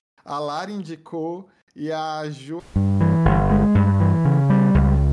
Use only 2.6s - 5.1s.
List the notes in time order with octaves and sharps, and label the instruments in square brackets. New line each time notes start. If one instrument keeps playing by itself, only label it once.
[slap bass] G2
E3
G1
G#3
G2
E3
C#3
G3
C#2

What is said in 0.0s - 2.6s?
A Lara indicou e a Ju